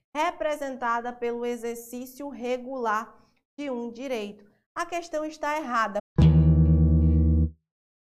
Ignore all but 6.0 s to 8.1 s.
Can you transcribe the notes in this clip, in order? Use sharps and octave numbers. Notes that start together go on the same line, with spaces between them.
D#2 C3 D#3 E3